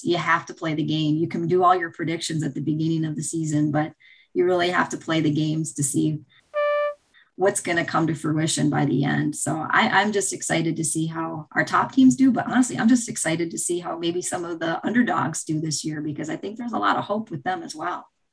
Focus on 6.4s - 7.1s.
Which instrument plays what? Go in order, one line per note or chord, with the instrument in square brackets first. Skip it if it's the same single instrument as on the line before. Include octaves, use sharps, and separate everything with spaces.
[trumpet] D5